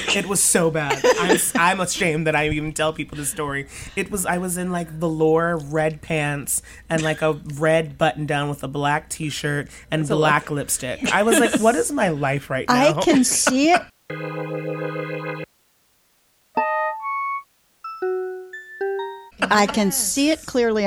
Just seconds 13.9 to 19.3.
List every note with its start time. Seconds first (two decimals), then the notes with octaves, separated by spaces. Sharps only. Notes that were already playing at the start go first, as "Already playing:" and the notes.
14.10 D#3 G#4 B4 C5
16.57 D#5 A5
17.02 C#6
17.84 E6
18.02 F#4
18.53 A6
18.81 G4
18.99 A#5